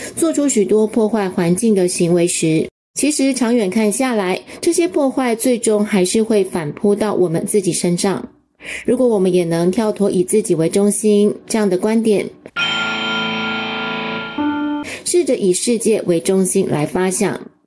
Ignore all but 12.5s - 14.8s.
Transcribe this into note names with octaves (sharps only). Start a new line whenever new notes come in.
E2 A2 F6 D#7 G7
D4